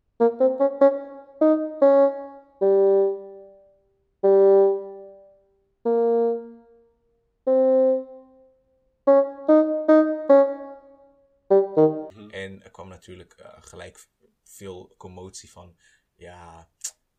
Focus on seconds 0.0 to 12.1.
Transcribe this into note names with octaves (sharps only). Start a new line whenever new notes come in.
A#3
C4
C#4
C#4
D#4
C#4
G3
G3
A#3
C4
C#4
D#4
D#4
C#4
G3
D#3